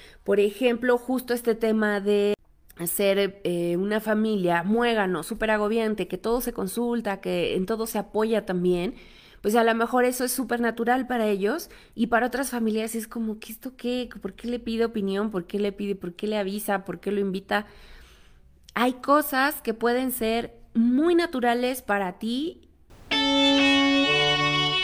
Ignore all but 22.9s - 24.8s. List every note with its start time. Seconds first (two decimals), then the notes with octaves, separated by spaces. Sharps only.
23.12 C#4 A4
23.59 F#4
24.06 D3
24.37 D3